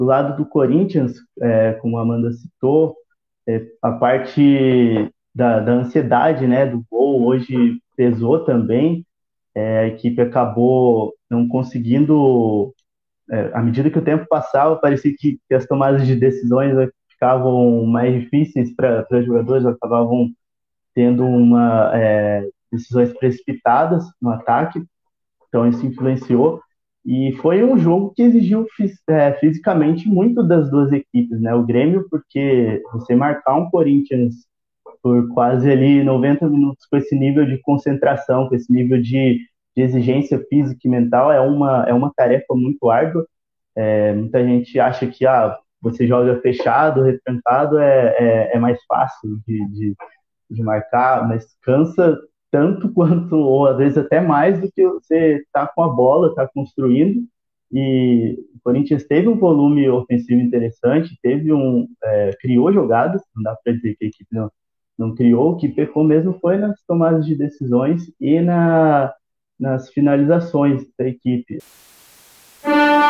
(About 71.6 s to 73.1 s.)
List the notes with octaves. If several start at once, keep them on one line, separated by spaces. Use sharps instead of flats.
D4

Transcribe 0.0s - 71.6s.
lado do Corinthians, é, como a Amanda citou, é, a parte da, da, ansiedade né, do gol hoje pesou também. É, a equipe acabou não conseguindo é, à medida que o tempo passava, parecia que, que as tomadas de decisões ficavam mais difíceis para os jogadores, acabavam tendo uma é, decisões precipitadas no ataque, então isso influenciou. E foi um jogo que exigiu é, fisicamente muito das duas equipes, né? O Grêmio, porque você marcar um Corinthians por quase ali 90 minutos com esse nível de concentração, com esse nível de de exigência física e mental é uma, é uma tarefa muito árdua. É, muita gente acha que ah, você joga fechado, retrancado, é, é, é mais fácil de, de, de, marcar, mas cansa tanto quanto, ou às vezes até mais do que você tá com a bola, tá construindo. E o Corinthians teve um volume ofensivo interessante, teve um é, criou jogadas, não dá para dizer que a equipe não, não criou, o que pecou mesmo foi nas tomadas de decisões e na nas finalizações da equipe.